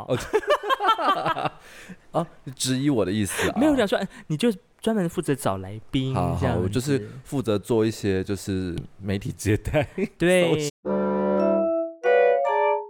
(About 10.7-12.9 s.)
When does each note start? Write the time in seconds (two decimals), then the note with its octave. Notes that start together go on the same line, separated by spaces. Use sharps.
10.85 D2 G3
11.38 E4 E5
12.04 G3 F#4 B4 C#5 F5
12.45 G#4 D5 A5 A#5